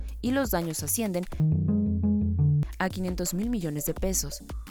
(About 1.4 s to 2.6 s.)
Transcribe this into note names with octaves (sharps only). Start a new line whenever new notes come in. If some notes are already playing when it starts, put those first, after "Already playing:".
Already playing: D#3
F#2
G#3
F2
G#3
F2
D3